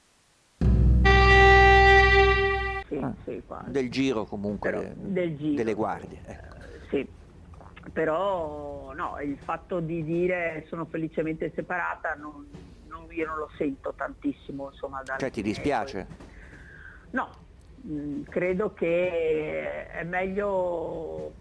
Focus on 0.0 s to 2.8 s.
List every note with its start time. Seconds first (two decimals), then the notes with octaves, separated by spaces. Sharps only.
0.61 B1 G#2
1.05 G4